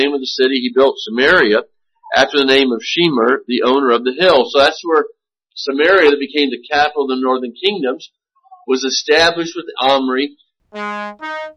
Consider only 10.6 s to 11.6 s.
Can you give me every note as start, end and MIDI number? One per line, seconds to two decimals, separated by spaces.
10.75 11.10 56
11.22 11.46 63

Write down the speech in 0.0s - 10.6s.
name of the city he built Samaria after the name of Shemer, the owner of the hill. So that's where Samaria, that became the capital of the northern kingdoms, was established with Omri